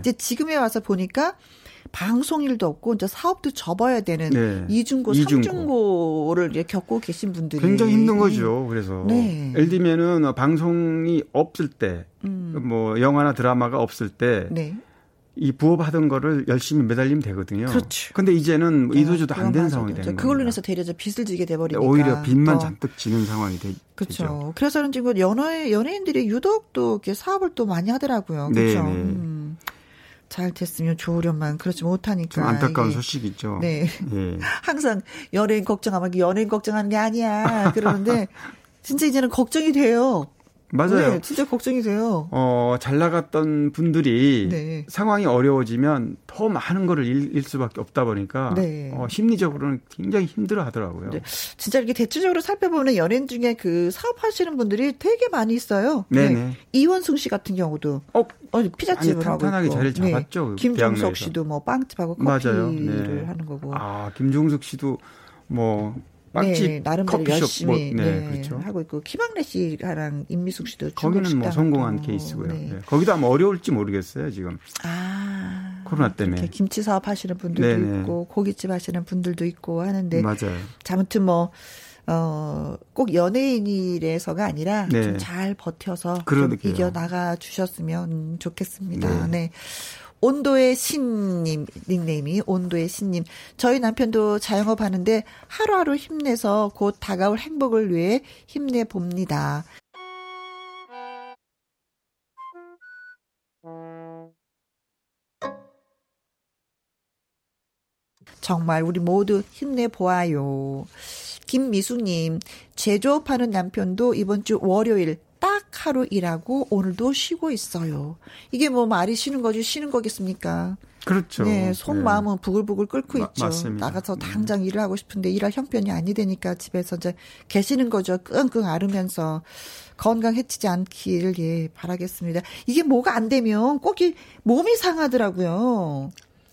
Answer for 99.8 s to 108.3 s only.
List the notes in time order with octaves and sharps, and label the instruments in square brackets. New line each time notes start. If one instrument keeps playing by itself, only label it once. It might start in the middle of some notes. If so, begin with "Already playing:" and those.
[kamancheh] F#4 C#6
B3 G5
[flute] C6
F4
F#6
[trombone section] E3
[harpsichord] C#4 C5 D#5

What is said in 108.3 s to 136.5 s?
정말 우리 모두 힘내 보아요. 김미숙님 제조업하는 남편도 이번 주 월요일 딱 하루 일하고 오늘도 쉬고 있어요. 이게 뭐 말이 쉬는 거지 쉬는 거겠습니까? 그렇죠. 네, 속마음은 부글부글 끓고 마- 있죠. 맞습니다. 나가서 당장 일을 하고 싶은데 일할 형편이 아니 되니까 집에서 이제 계시는 거죠. 끙끙 앓으면서 건강 해치지 않기를 예, 바라겠습니다. 이게 뭐가 안 되면 꼭 이 몸이 상하더라고요.